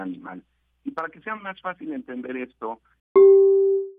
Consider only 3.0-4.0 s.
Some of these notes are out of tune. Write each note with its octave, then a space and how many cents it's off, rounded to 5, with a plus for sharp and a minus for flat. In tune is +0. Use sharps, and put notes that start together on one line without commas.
G4 -5